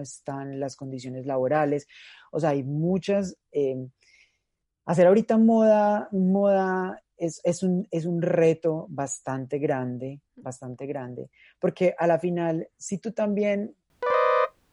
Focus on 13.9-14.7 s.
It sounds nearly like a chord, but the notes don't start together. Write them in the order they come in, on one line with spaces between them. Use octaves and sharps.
B4 D5 C5 D#5